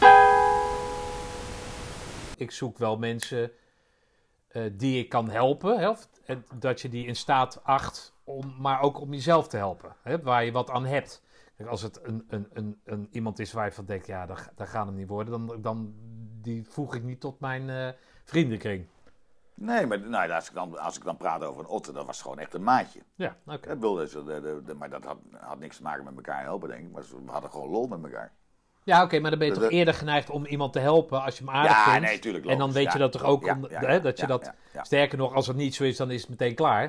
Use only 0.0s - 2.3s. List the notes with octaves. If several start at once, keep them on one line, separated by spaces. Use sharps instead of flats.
G#4 B4 G5 G#5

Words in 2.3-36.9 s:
Ik zoek wel mensen eh, die ik kan helpen. Hè, of, dat je die in staat acht om, maar ook om jezelf te helpen. Hè, waar je wat aan hebt. Kijk, als het een, een, een, een, iemand is waar je van denkt, ja, dat, dat gaat hem niet worden. Dan, dan die voeg ik niet tot mijn eh, vriendenkring. Nee, maar nou, als, ik dan, als ik dan praat over een otter, dat was gewoon echt een maatje. Ja, oké. Bedoel, dus, de- maar dat had, had niks te maken met elkaar helpen, denk ik. Maar we hadden gewoon lol met elkaar. Ja, oké, maar dan ben je toch de- eerder geneigd om iemand te helpen als je hem aardig Ja, vindt. nee, tuurlijk. En dan weet je dat toch ook, om- hè, dat je dat... Sterker nog, als het niet zo is, dan is het meteen klaar.